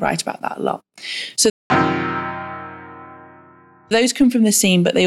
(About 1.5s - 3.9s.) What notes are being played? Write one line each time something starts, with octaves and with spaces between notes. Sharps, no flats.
F#2 C3 D#3 F3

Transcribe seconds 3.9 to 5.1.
those come from the scene, but they